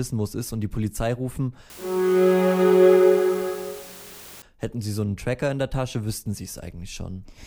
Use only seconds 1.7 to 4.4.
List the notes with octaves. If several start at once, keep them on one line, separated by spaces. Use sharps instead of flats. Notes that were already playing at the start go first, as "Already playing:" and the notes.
F#3 G#4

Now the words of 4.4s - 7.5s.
hätten sie so einen Tracker in der Tasche, wüssten sie es eigentlich schon.